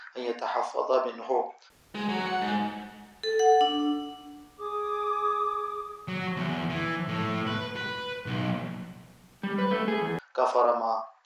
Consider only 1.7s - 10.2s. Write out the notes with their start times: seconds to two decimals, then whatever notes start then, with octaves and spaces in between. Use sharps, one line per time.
1.95 G#3
2.09 F#3
2.26 F#5
2.42 G#2
3.23 A4
3.39 F#5
3.61 D4
4.57 G#4 D6 D#6
6.08 F#3
6.37 E2
6.70 E3
7.08 A2
7.47 B4
7.76 B4
8.26 B1
9.43 G3
9.58 B4
9.71 A3
9.88 G#4
10.01 E2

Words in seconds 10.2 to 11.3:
كفر ما